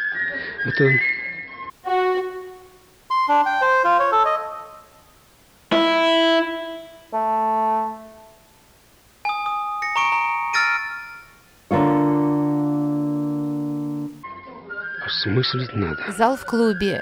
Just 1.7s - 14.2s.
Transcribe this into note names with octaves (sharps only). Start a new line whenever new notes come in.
F#4
C6
D4
G5
C5
F4
C#5
A4
D#5
E4
A3
G#5 D#6
D#6
A#6 C#7
A#5 C#6 D7
A#5
E6 F6 A6 A#6 D7 D#7
D3 A#3 F4 C#5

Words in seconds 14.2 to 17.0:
осмыслить надо. Зал в клубе.